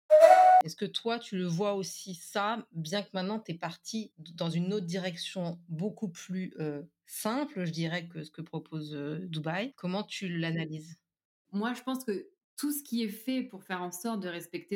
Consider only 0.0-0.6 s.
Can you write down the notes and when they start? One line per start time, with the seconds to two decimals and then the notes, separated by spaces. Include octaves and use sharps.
0.10 D#5
0.19 E5
0.28 F#5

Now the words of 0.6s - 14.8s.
Est-ce que toi, tu le vois aussi ça, bien que maintenant tu es parti dans une autre direction beaucoup plus simple, je dirais, que ce que propose Dubaï? Comment tu l'analyses? Moi, je pense que tout ce qui est fait pour faire en sorte de respecter